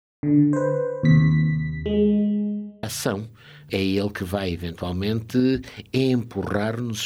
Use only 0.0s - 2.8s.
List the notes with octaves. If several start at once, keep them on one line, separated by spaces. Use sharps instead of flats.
D3
B4 C5
D#2 C3 B6
G#3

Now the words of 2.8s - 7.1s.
ação é ele que vai eventualmente empurrar-nos,